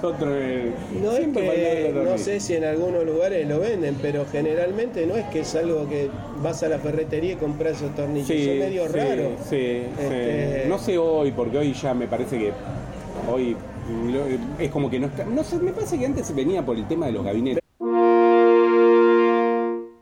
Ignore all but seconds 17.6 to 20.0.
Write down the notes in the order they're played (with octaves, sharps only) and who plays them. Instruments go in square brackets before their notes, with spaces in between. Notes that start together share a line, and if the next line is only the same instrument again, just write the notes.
[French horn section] A#3 F4